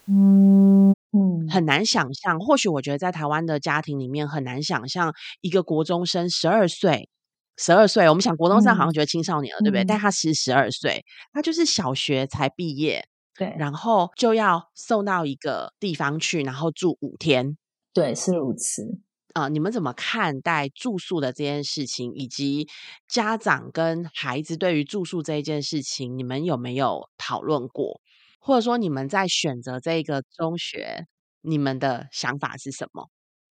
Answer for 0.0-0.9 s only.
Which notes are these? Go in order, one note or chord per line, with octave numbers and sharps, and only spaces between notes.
G3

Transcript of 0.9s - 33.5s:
嗯，很难想象。或许我觉得在台湾的家庭里面很难想象，一个国中生十二岁，十二岁，我们想国中生好像觉得青少年了，对不对？但他其实十二岁，他就是小学才毕业，对，然后就要送到一个地方去，然后住五天，对，是如此。啊，你们怎么看待住宿的这件事情，以及家长跟孩子对于住宿这一件事情，你们有没有讨论过？或者说，你们在选择这个中学，你们的想法是什么？